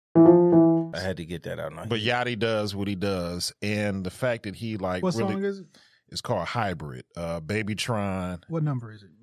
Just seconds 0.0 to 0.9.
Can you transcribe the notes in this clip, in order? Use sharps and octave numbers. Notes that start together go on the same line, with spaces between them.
E3
F3
E3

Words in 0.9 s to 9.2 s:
I had to get that out. No, but Yachty does what he does, and the fact that he like What really song is it? is called Hybrid. Uh, Baby Tron, What number is it?